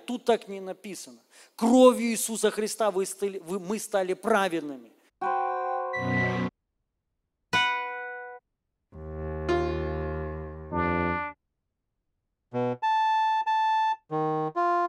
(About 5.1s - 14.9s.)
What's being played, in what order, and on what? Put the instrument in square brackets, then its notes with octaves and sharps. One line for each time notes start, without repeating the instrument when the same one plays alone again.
[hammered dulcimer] F#4 B4 C5 [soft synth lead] G5
[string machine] F#2 B2 [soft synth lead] B6
[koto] B4 F#5
[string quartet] D#2
[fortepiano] F4
[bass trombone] F2 [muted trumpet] D4
[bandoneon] B2
A5
A5
D#3
F4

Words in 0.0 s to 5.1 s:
Тут так не написано. Кровью Иисуса Христа вы стали, вы, мы стали праведными.